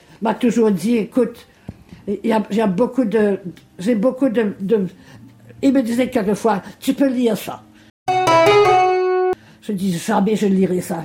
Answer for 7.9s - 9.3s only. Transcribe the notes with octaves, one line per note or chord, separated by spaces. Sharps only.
F#4
E4
G#4
F#4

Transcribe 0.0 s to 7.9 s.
m'a toujours dit, écoute, j'ai beaucoup de, j'ai beaucoup de, il me disait quelquefois, tu peux lire ça.